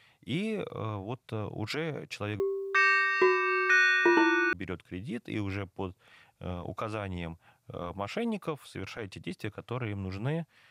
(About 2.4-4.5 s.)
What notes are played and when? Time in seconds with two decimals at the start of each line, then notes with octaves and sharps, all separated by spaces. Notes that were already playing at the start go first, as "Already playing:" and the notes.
Already playing: G4
2.75 D6 G6 A#6 C#7 E7
3.22 F#4
3.69 F#6 A#6 D#7
4.06 F4
4.17 E4